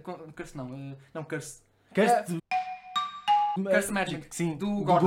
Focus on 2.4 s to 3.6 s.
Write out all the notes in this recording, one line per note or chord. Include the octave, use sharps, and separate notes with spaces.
F#5
D6
G#5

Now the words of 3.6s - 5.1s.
Curse Magic. Sim, Do do Gordon.